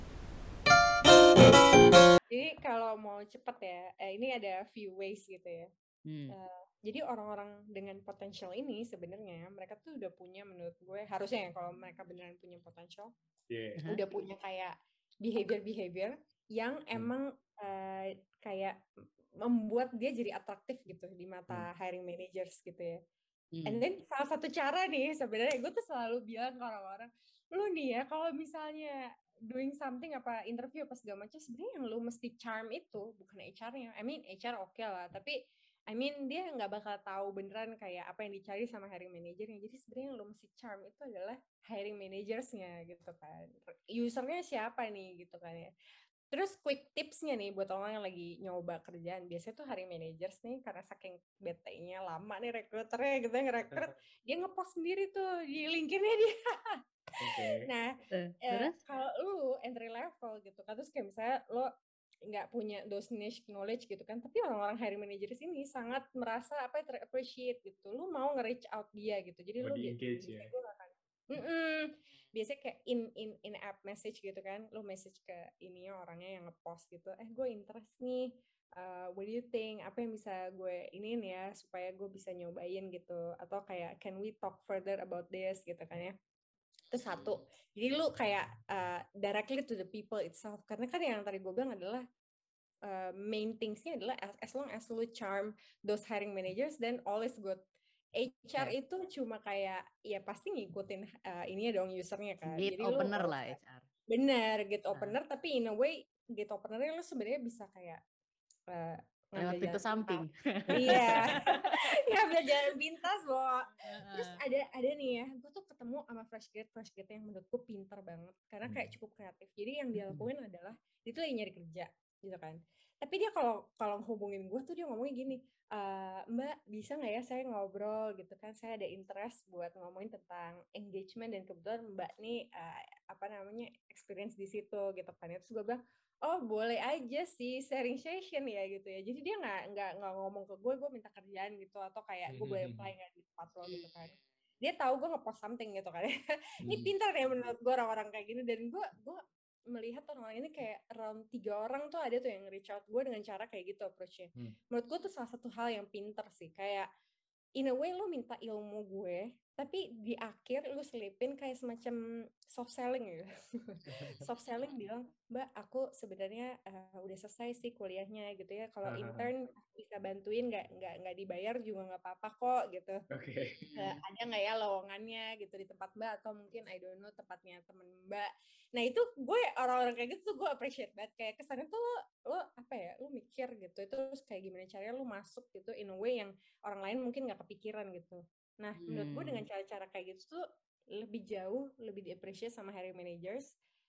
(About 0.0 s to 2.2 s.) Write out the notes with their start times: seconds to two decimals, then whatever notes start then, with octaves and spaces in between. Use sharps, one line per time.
0.66 D5 F5
1.05 D4 D#4 F4 C5
1.36 B1 F2 A#2 F3 A3
1.53 C#4 E4 B4
1.73 A#1 G5
1.92 F3 F4 C5 C#5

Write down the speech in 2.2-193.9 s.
Jadi kalau mau cepet ya, eh, ini ada few ways gitu ya. Hmm. Uh, jadi orang-orang dengan potensial ini sebenarnya mereka tuh udah punya menurut gue harusnya ya kalau mereka beneran punya potensial yeah. udah punya kayak behavior behavior yang hmm. emang uh, kayak membuat dia jadi atraktif gitu di mata hmm. hiring managers gitu ya hmm. and then salah satu cara nih sebenarnya gue tuh selalu bilang ke orang-orang lu nih ya kalau misalnya doing something apa interview apa segala macam sebenarnya yang lu mesti charm itu bukan HR-nya I mean HR oke okay lah tapi I mean dia nggak bakal tahu beneran kayak apa yang dicari sama hiring manajernya. Jadi sebenarnya yang lo mesti charm itu adalah hiring managersnya gitu kan. Usernya siapa nih gitu kan ya. Terus quick tipsnya nih buat orang yang lagi nyoba kerjaan. Biasanya tuh hiring managers nih karena saking bete-nya lama nih rekruternya gitu ya ngerekrut. dia ngepost sendiri tuh di LinkedIn-nya dia. Okay. Nah, uh, eh, kalau lu entry level gitu kan, terus kayak misalnya lo nggak punya those niche knowledge gitu kan tapi orang-orang hiring manager sini sangat merasa apa ya appreciate gitu lu mau nge-reach out dia gitu jadi lu engage ya -mm. biasanya kayak in in in app message gitu kan. Lu message ke ini orangnya yang ngepost gitu. Eh gue interest nih. Uh, what do you think? Apa yang bisa gue ini ya supaya gue bisa nyobain gitu. Atau kayak can we talk further about this gitu kan ya. Itu satu. Jadi lu kayak uh, directly to the people itself. Karena kan yang tadi gue bilang adalah uh, main thingsnya adalah as, as long as lu charm those hiring managers then all is good HR itu cuma kayak ya pasti ngikutin uh, ini dong usernya kan gate jadi opener lu, lah HR bener gate nah. opener tapi in a way gate openernya lu sebenarnya bisa kayak uh, lewat pintu samping. Iya. ya belajar pintas loh. Terus ada ada nih ya, gue tuh ketemu sama fresh grade fresh grade yang menurutku pinter banget karena kayak hmm. cukup kreatif. Jadi yang dia hmm. lakuin adalah dia tuh lagi nyari kerja gitu kan. Tapi dia kalau kalau hubungin gue tuh dia ngomongin gini, e, Mbak bisa nggak ya saya ngobrol gitu kan? Saya ada interest buat ngomongin tentang engagement dan kebetulan Mbak nih uh, apa namanya experience di situ gitu kan. Terus gue bilang, oh boleh aja sih sharing session ya gitu ya jadi dia nggak nggak nggak ngomong ke gue gue minta kerjaan gitu atau kayak gue boleh hmm, hmm, apply hmm. nggak di tempat lo gitu kan dia tahu gue ngepost something gitu kan ini pintar ya menurut gue orang-orang kayak gini dan gue gue melihat orang ini kayak around tiga orang tuh ada tuh yang reach out gue dengan cara kayak gitu approachnya hmm. menurut gue tuh salah satu hal yang pinter sih kayak in a way lo minta ilmu gue tapi di akhir lu selipin kayak semacam soft selling gitu. soft selling bilang, Mbak, aku sebenarnya uh, udah selesai sih kuliahnya gitu ya. Kalau intern bisa bantuin nggak nggak nggak dibayar juga nggak apa-apa kok gitu. Okay. Uh, ada nggak ya lowongannya gitu di tempat Mbak atau mungkin I don't know tempatnya temen Mbak. Nah itu gue orang-orang kayak gitu tuh gue appreciate banget kayak kesannya tuh lo, lo apa ya lo mikir gitu itu terus kayak gimana caranya lo masuk gitu in a way yang orang lain mungkin nggak kepikiran gitu. Nah, hmm. menurut gue dengan hmm. cara-cara kayak gitu tuh lebih jauh, lebih di-appreciate sama hiring managers